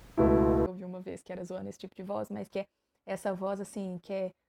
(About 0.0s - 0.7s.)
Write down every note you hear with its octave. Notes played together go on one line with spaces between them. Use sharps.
C#2 B2 A3 E4